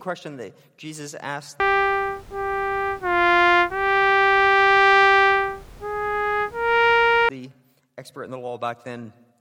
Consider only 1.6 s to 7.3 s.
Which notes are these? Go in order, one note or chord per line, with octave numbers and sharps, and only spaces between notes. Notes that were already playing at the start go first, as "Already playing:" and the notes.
Already playing: G4
G4
F4
G4
G#4
A#4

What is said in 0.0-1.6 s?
question that Jesus asked